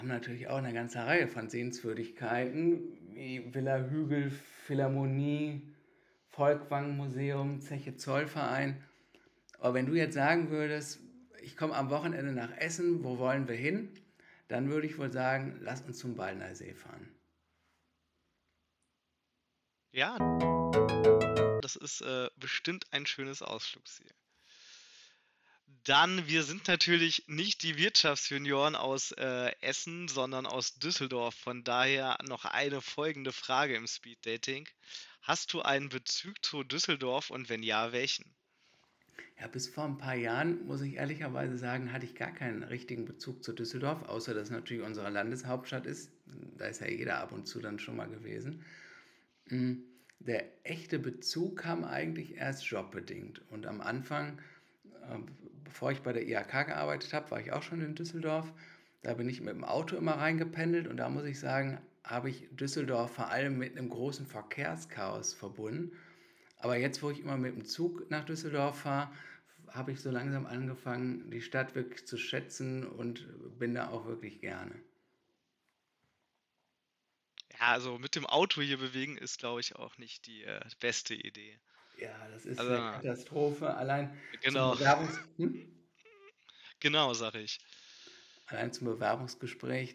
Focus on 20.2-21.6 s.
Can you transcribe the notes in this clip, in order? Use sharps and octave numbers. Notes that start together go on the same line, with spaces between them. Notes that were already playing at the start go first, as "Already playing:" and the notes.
Already playing: E2 D#5
E3
A2 F#5
G#5
A2 F#5
E5
A2 D#5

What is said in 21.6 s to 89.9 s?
das ist äh, bestimmt ein schönes Ausflugsziel. Dann, wir sind natürlich nicht die Wirtschaftsjunioren aus äh, Essen, sondern aus Düsseldorf. Von daher noch eine folgende Frage im Speed Dating. Hast du einen Bezug zu Düsseldorf und wenn ja, welchen? Ja, bis vor ein paar Jahren, muss ich ehrlicherweise sagen, hatte ich gar keinen richtigen Bezug zu Düsseldorf, außer dass es natürlich unsere Landeshauptstadt ist. Da ist ja jeder ab und zu dann schon mal gewesen. Hm, der echte Bezug kam eigentlich erst jobbedingt. Und am Anfang ähm, bevor ich bei der IHK gearbeitet habe, war ich auch schon in Düsseldorf. Da bin ich mit dem Auto immer reingependelt und da muss ich sagen, habe ich Düsseldorf vor allem mit einem großen Verkehrschaos verbunden. Aber jetzt, wo ich immer mit dem Zug nach Düsseldorf fahre, habe ich so langsam angefangen, die Stadt wirklich zu schätzen und bin da auch wirklich gerne. Ja, also mit dem Auto hier bewegen ist, glaube ich, auch nicht die äh, beste Idee. Ja, das ist Also, eine Katastrophe. Allein zum genau, Bewerbungs hm? genau, sage ich. Allein zum Bewerbungsgespräch